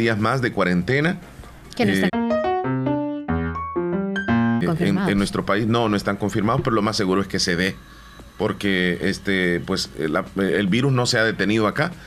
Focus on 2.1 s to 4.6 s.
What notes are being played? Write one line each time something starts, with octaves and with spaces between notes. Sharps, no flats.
A#3
D#5
F#4
C3
D4
E2
C#6
F3
G3
G6
A#2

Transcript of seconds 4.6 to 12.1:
eh, en- confirmados. En, nuestro país no, no están confirmados, pero lo más seguro es que se dé. Porque este, pues, la- el virus no se ha detenido acá,